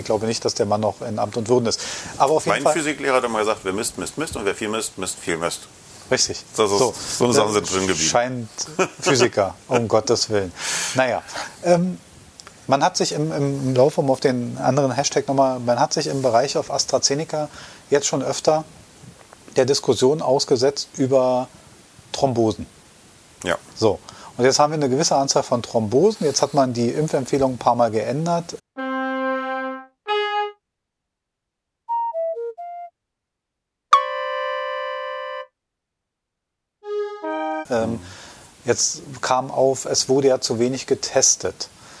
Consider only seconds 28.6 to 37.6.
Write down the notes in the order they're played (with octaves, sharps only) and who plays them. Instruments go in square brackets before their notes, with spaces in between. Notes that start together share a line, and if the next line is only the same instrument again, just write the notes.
[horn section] C4
G#4
[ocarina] A#5
E5
A#4
F5
[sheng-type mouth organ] C5 D5 B5 [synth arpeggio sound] C#6
[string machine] G#4
[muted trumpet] D#4 [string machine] G5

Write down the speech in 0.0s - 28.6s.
Ich glaube nicht, dass der Mann noch in Amt und Würden ist. Aber auf jeden mein Fall, Physiklehrer hat immer gesagt, wer misst, misst, misst und wer viel misst, misst viel misst. Richtig. Das ist, so, so eine Sache sind drin geblieben. Scheint Physiker, um Gottes Willen. Naja, ähm, man hat sich im, im Laufe, um auf den anderen Hashtag nochmal, man hat sich im Bereich auf AstraZeneca jetzt schon öfter der Diskussion ausgesetzt über Thrombosen. Ja. So. Und jetzt haben wir eine gewisse Anzahl von Thrombosen. Jetzt hat man die Impfempfehlung ein paar Mal geändert.